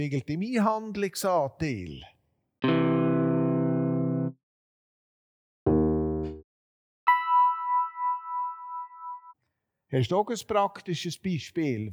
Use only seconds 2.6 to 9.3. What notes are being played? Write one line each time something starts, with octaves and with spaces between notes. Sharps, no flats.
C3 E3
D#2
B5 E6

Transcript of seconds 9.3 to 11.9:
Hast du auch ein praktisches Beispiel